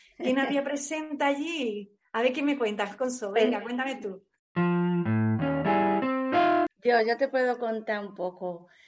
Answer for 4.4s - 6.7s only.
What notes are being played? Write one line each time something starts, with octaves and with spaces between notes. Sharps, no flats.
F3
A2
D#2 C#4
G3 E4 G#4
C4
D#4 F4 E5 F5